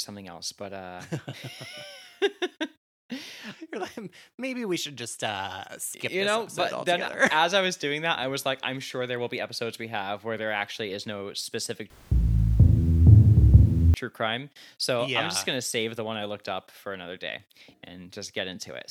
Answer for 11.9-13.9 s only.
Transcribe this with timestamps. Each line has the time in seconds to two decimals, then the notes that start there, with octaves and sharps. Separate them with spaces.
12.11 A1
12.60 E2
13.07 G#2
13.37 C#2
13.54 E2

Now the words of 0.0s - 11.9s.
something else but uh You're like, maybe we should just uh, skip you know but then as i was doing that i was like i'm sure there will be episodes we have where there actually is no specific